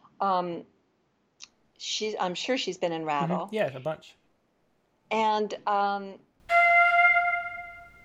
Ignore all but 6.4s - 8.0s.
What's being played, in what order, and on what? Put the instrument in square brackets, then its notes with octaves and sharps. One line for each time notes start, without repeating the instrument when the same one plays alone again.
[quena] F5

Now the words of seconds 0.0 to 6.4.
Um, she's I'm sure she's been in mm-hmm. Rattle. Mm-hmm. Yeah, a bunch. And um,